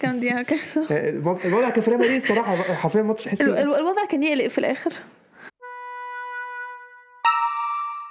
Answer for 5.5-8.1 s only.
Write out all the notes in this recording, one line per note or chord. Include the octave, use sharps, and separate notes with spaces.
B4
A#5 D6 E6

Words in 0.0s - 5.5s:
كام دقيقة كده الوضع كان في ريال مدريد الصراحة حرفيا ماتش تحس ال- ال- الوضع كان يقلق في الآخر.